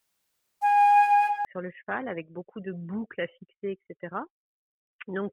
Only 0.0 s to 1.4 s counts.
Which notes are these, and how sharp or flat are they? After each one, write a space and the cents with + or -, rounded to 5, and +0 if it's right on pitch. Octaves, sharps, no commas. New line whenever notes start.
G#5 -25